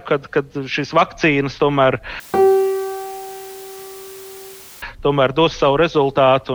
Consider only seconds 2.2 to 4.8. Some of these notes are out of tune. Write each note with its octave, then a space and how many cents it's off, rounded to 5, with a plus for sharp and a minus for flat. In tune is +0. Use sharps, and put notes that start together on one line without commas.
G4 -30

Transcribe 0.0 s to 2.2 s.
ka šīs vakcīnas tomēr,